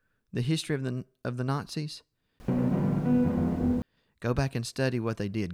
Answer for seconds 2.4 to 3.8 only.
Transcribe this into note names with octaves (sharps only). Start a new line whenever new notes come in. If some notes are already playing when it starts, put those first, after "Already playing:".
C3 F#3 B3
A2 D3 F3 G3
B3
F2 D#3 F3 G#3
E1 B3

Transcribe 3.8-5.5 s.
Go back and study what they did.